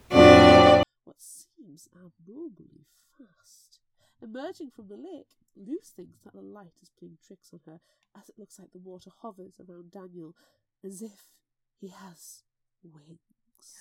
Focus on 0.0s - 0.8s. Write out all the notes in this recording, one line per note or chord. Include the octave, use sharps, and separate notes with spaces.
F2 A2 C4 D4 F#4 D5